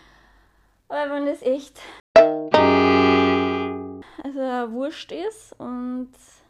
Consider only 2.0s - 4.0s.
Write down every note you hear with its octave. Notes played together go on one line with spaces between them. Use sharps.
D#3 E5
F#2 D#4 G4 G#4